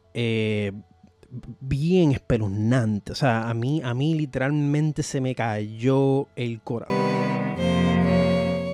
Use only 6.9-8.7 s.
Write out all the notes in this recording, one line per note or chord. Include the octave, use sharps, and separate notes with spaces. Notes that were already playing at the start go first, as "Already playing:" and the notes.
Already playing: C3 D#3 G3 B3 B4
F2 C3 F3 A#3 C5
C#5